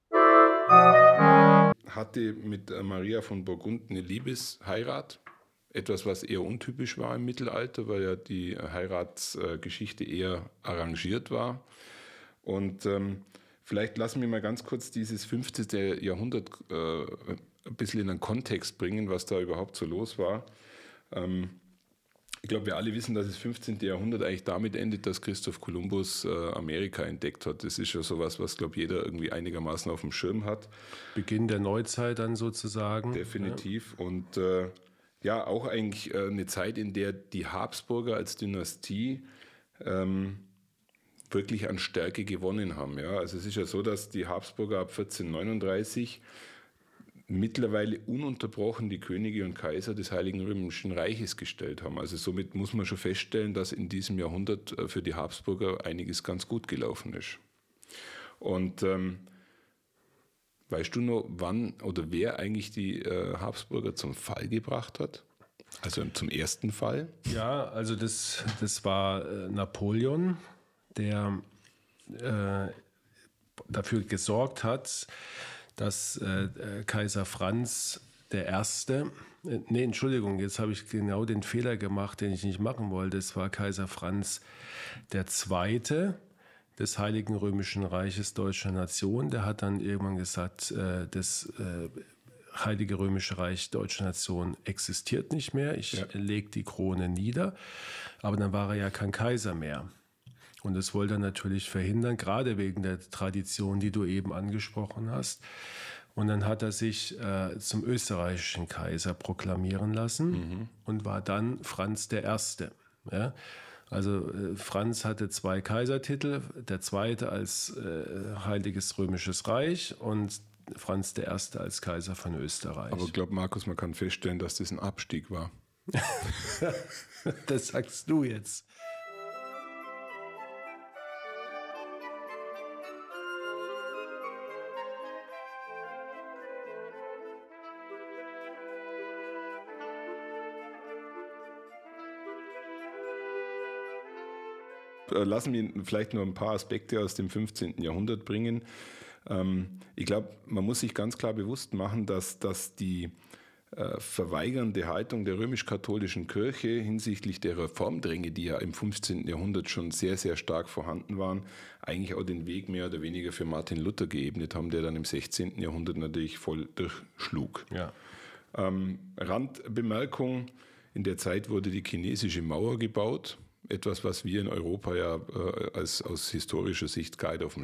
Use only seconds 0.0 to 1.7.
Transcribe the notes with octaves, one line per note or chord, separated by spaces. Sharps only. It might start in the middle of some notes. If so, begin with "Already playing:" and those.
E4 F#4 A4 C5 D5 E5
B2 F3 D5 F#5 D#6
D#5
D#3 G3 G#3 C#4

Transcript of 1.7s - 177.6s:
hatte mit äh, Maria von Burgund eine Liebesheirat etwas, was eher untypisch war im Mittelalter, weil ja die Heiratsgeschichte eher arrangiert war. Und ähm, vielleicht lassen wir mal ganz kurz dieses 15. Jahrhundert äh, ein bisschen in einen Kontext bringen, was da überhaupt so los war. Ähm, ich glaube, wir alle wissen, dass das 15. Jahrhundert eigentlich damit endet, dass Christoph Kolumbus äh, Amerika entdeckt hat. Das ist ja sowas, was, glaube jeder irgendwie einigermaßen auf dem Schirm hat. Beginn der Neuzeit dann sozusagen. Definitiv. Ja. Und äh, ja auch eigentlich äh, eine Zeit, in der die Habsburger als Dynastie ähm, wirklich an Stärke gewonnen haben. Ja? Also es ist ja so, dass die Habsburger ab 1439 mittlerweile ununterbrochen die Könige und Kaiser des Heiligen Römischen Reiches gestellt haben. Also somit muss man schon feststellen, dass in diesem Jahrhundert äh, für die Habsburger einiges ganz gut gelaufen ist. Und ähm, Weißt du noch, wann oder wer eigentlich die äh, Habsburger zum Fall gebracht hat? Also zum ersten Fall? Ja, also das, das war äh, Napoleon, der äh, dafür gesorgt hat, dass äh, äh, Kaiser Franz der Erste, nee, Entschuldigung, jetzt habe ich genau den Fehler gemacht, den ich nicht machen wollte. Es war Kaiser Franz der Zweite, des Heiligen Römischen Reiches deutscher Nation. Der hat dann irgendwann gesagt, äh, das äh, Heilige Römische Reich deutscher Nation existiert nicht mehr. Ich ja. lege die Krone nieder. Aber dann war er ja kein Kaiser mehr. Und das wollte er natürlich verhindern, gerade wegen der Tradition, die du eben angesprochen hast. Und dann hat er sich äh, zum österreichischen Kaiser proklamieren lassen mhm. und war dann Franz der Erste. Ja? Also äh, Franz hatte zwei Kaisertitel, der zweite als äh, Heiliges Römisches Reich und Franz der Erste als Kaiser von Österreich. Aber ich glaube, Markus, man kann feststellen, dass das ein Abstieg war. das sagst du jetzt. Lassen mich vielleicht nur ein paar Aspekte aus dem 15. Jahrhundert bringen. Ähm, ich glaube, man muss sich ganz klar bewusst machen, dass, dass die äh, verweigernde Haltung der römisch-katholischen Kirche hinsichtlich der Reformdränge, die ja im 15. Jahrhundert schon sehr, sehr stark vorhanden waren, eigentlich auch den Weg mehr oder weniger für Martin Luther geebnet haben, der dann im 16. Jahrhundert natürlich voll durchschlug. Ja. Ähm, Randbemerkung, in der Zeit wurde die chinesische Mauer gebaut. Etwas, was wir in Europa ja äh, als, aus historischer Sicht gar nicht auf dem